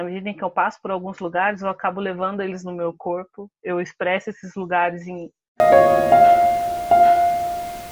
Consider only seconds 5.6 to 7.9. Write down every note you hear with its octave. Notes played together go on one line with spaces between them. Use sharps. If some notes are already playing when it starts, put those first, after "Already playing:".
Already playing: D#5 F5
C#5
F5
F5